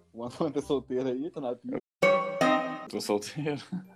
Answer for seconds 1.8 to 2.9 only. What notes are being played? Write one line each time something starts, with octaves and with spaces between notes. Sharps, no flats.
G3 C#5
C4 D#4 D#5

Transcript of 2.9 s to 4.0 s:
tô solteiro.